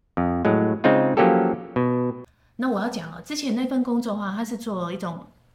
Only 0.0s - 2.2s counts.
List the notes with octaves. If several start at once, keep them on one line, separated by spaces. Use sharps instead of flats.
F2
A2 F#3 G#3
C#3 G#3 C4 D#4 F4
F3 F#3 A#3 C#4 G4 A4
B2